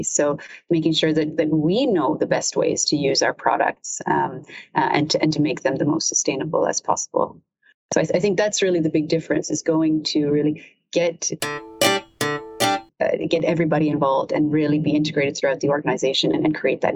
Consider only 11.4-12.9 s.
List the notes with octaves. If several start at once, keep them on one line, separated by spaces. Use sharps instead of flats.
D3
G3 D4 G4 D5
D3
G3 D4 G4 D5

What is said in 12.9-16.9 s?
uh, get everybody involved and really be integrated throughout the organization and, and create that